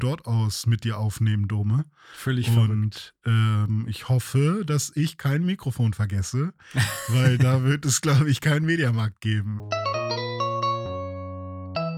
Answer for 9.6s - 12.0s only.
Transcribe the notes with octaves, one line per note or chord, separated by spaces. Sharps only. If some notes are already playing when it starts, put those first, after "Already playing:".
Already playing: G#2
E5
C#5
A#2 D#5
A#4
B4
C#5
C#5
F#2
E3 E5